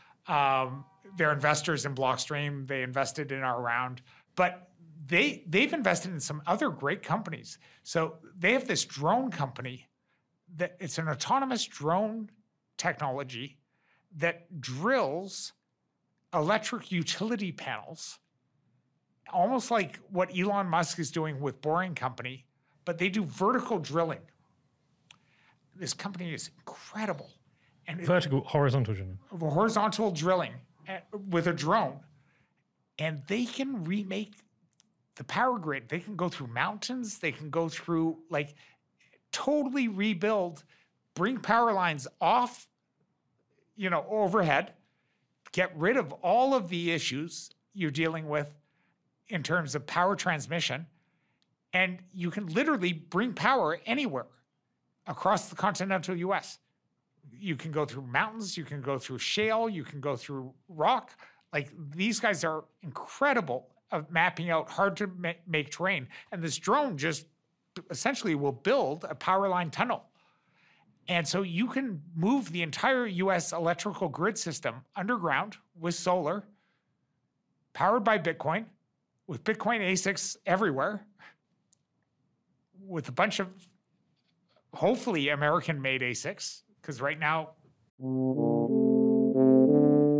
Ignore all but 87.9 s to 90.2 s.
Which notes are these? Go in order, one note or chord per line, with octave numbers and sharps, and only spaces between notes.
C3
A#2 D3
C3 A3 C4
C3 A3 C4
D3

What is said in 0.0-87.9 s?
Um, they're investors in Blockstream. They invested in our round, but they they've invested in some other great companies. So they have this drone company that it's an autonomous drone technology that drills electric utility panels, almost like what Elon Musk is doing with Boring Company, but they do vertical drilling. This company is incredible. And it- Vertical, horizontal, Jimmy. of horizontal drilling uh, with a drone, and they can remake the power grid. They can go through mountains. They can go through like totally rebuild, bring power lines off, you know, overhead, get rid of all of the issues you're dealing with in terms of power transmission, and you can literally bring power anywhere across the continental US you can go through mountains, you can go through shale, you can go through rock. Like these guys are incredible of mapping out hard to ma- make terrain. And this drone just essentially will build a power line tunnel. And so you can move the entire US electrical grid system underground with solar, powered by Bitcoin, with Bitcoin ASICs everywhere, with a bunch of hopefully American made ASICs because right now